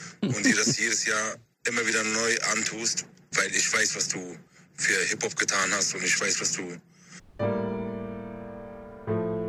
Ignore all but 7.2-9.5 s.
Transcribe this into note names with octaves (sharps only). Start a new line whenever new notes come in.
A2 G3 A#3 D5
A2 F3 A3